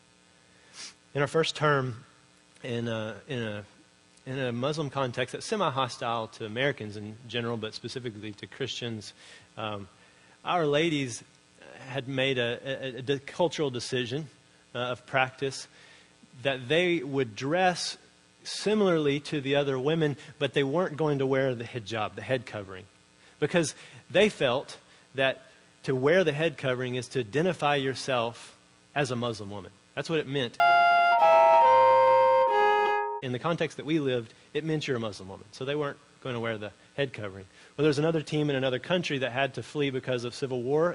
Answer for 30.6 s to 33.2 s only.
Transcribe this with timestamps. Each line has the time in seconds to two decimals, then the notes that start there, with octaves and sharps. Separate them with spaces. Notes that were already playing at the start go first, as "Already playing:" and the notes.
Already playing: F5 G#5
31.12 A#5
31.21 E5 G#5
31.32 A#5
31.54 A#5
31.65 C5
32.07 A#5
32.50 G#4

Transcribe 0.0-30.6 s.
In our first term in a, in a, in a Muslim context that's semi hostile to Americans in general, but specifically to Christians, um, Our Ladies had made a, a, a cultural decision uh, of practice that they would dress similarly to the other women, but they weren't going to wear the hijab, the head covering, because they felt that to wear the head covering is to identify yourself as a Muslim woman. That's what it meant.